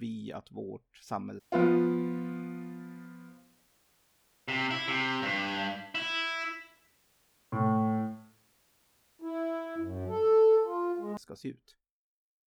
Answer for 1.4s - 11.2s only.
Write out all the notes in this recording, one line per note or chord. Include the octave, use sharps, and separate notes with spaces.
F3 B3 F4
C3
E4
C3
G2
E4
A2
E4
F#2
A4
F4
G#3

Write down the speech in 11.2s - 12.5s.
ska se ut?